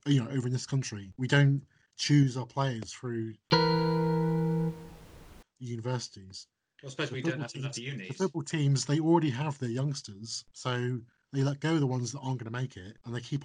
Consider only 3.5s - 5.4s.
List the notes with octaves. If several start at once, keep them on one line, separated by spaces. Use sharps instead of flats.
E3 A#4 B4